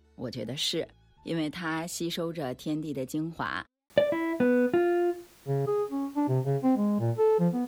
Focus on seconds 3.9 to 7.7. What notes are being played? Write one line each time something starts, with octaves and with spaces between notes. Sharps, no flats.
D5
E4
B3
F4
C#3
G#4
C#4
D4
C3
C#3
C4
G#3
A#2
A4
F3
B3